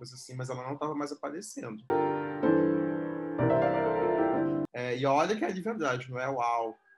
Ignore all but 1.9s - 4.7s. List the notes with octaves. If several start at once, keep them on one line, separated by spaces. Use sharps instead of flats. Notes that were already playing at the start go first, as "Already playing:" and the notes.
Already playing: G2 D3 F4 G4 A4 A#4
G2 E3 A4 C5
C2 C3 E3 A#4 D5
C5 E5
D5 F5
A#4 D5
A4 C5
A#4
F4 A4
E4 G4
G2 D3 C4 E4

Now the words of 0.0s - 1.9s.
coisa assim, mas ela não estava mais aparecendo.